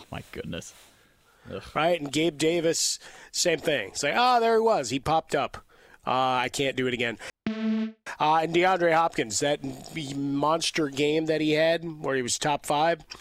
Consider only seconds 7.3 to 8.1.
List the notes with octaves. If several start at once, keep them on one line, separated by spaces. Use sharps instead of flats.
A3